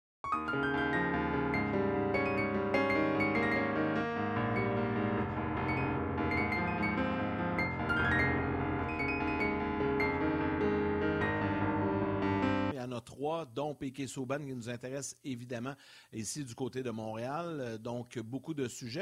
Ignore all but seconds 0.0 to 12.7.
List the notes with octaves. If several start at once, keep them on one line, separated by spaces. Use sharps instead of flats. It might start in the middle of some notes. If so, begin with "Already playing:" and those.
C#6
D#2 D#6
F6
C#3
G6
D#2 G6
F3 A#6
D#2
C#3
G#2 C7
G3
G#2
C#4 C#7
D#7
G#2 C#7
G3
C#4 C7
C7
D#3
G#2
C#7
A#3 C7
A#6
C#4 C7
D#3
A#3
G#2
A#1
G3 C#7
A#3
G#2
F1
D#2
F1
C#7
C#3 D#7
F1
D#2
C7
G#2 C#7
C7
F3
D#7
G#2 C#7
C4
G#2
F3
F1 C7
D#2
F6
G6
F1
G#6
A#6
C#3 C7
F1
D#2
D#2
D#7
C#3 C#7
D#7
D#2
D#7
G#3 C#7
D#2
C#3
F2 C7
D#3
F2
G#3
F2
D#3
G#1 A#6
G2
G#1
G3
G#1
G2
C4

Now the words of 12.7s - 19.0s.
Il y en a trois, dont Piquet Souban qui nous intéresse évidemment ici du côté de Montréal. Donc, beaucoup de sujets.